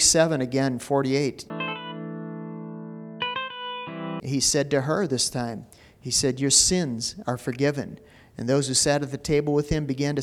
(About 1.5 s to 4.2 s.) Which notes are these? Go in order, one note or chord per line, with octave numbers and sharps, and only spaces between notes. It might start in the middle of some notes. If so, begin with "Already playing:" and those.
Already playing: E3 A3 D4
C5
A4
B4
B4
C5
B4
E3 G3 C4 E4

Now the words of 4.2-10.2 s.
he said to her this time, He said, Your sins are forgiven. And those who sat at the table with him began to